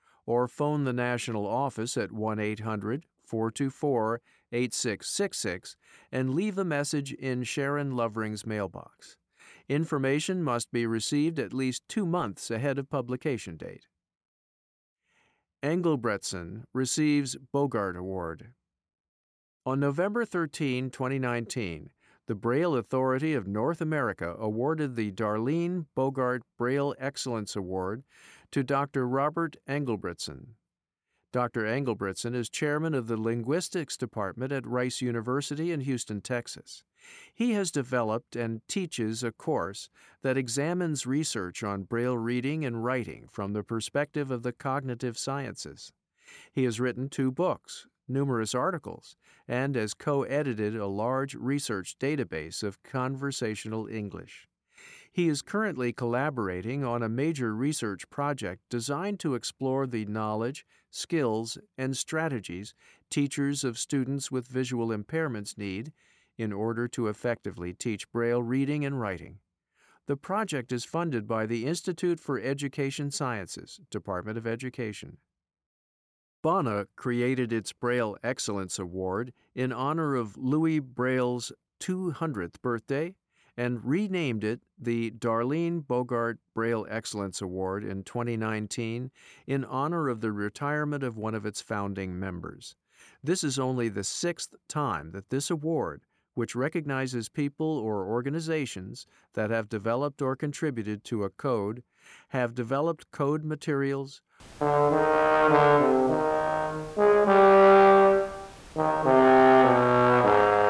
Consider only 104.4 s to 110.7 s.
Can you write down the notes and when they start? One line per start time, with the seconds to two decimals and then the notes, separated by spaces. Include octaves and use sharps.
104.61 D3
104.91 D#3
105.51 D3
105.80 C3
106.09 D#3
106.98 G#3
107.27 G3
108.76 D#3
109.05 C3
109.64 B2
110.24 G#2